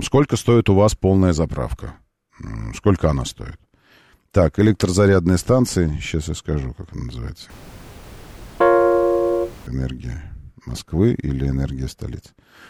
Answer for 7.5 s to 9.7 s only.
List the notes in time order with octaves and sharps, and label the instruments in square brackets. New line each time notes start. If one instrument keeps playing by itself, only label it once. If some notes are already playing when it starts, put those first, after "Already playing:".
[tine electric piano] F4 A#4 C#5